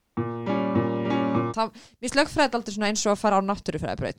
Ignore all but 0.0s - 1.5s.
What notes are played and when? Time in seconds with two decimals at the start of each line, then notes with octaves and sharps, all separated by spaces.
0.17 A#2
0.46 G3 C#4
0.75 A#2
1.05 G3
1.10 C#4
1.35 A#2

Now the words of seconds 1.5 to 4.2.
Það, mér finnst lögfræði aldrei svona eins og að fara á náttúrufræðibraut.